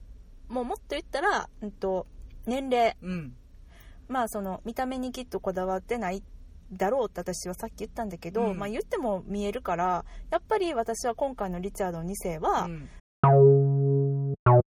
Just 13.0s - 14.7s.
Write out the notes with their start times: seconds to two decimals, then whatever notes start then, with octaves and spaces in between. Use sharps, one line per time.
13.23 C#3
14.46 B2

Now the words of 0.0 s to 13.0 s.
もうもっと言ったら、うんと、年齢。うん。まあその見た目にきっとこだわってないだろうって私はさっき言ったんだけど、うん。まあ言っても見えるからやっぱり私は今回のリチャード2世は、うん。